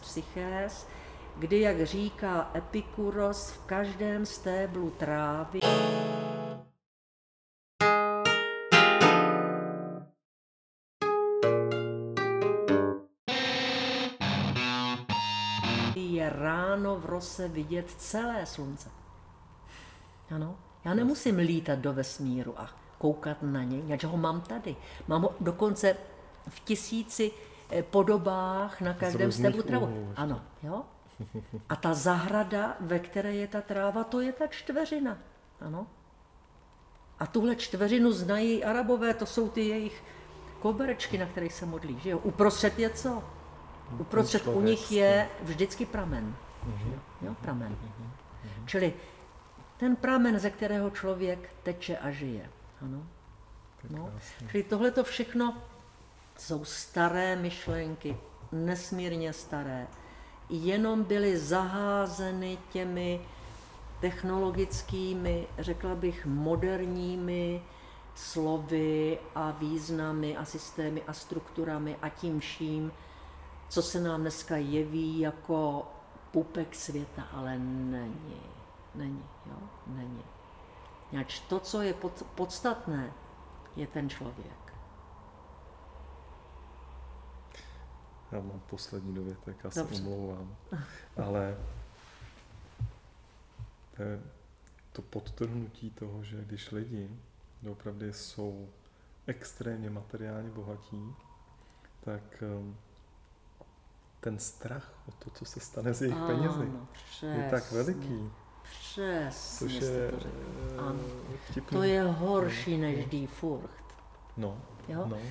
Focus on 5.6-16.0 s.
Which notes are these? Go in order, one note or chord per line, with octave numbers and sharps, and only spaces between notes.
C#3 E3 F#3 A3 D#4
G#3
A#4
G#3 C4 F4 G4 A#4
D3 F3 B3 D#4
G#4
A#2
F5
G4
G#3
G2
B3 C4
C#2 G2
B2
G#2 A#5
G2 A#2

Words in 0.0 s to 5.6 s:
psychés, kdy, jak říká Epikuros, v každém stéblu trávy